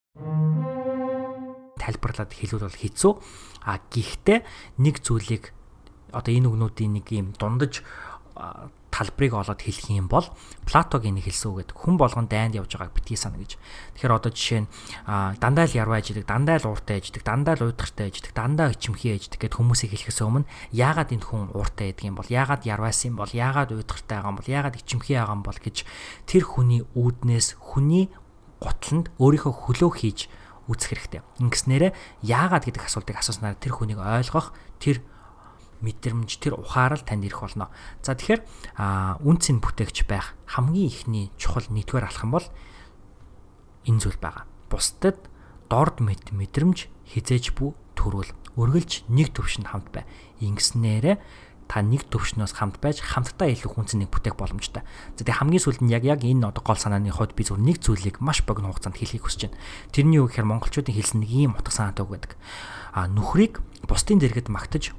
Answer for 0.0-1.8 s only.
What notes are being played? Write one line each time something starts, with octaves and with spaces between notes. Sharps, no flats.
D#3
C4